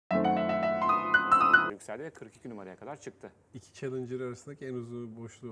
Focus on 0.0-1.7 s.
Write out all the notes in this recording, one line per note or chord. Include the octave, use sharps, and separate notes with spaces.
F#2 D#3 A3 C4 E5
F#5
E5
E5
E5
C6
D#6
F#6
E6
D#6
F#6